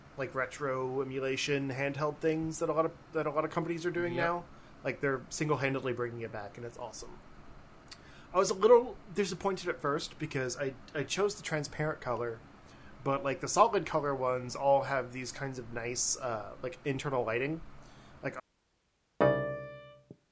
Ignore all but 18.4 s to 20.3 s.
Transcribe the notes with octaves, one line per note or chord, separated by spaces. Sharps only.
C2 C#3 D#4 D5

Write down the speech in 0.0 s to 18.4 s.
like retro emulation handheld things that a lot of that a lot of companies are doing Yep. now. Like they're single handedly bringing it back, and it's awesome. I was a little disappointed at first because I I chose the transparent color, but like the solid color ones all have these kinds of nice uh, like internal lighting, like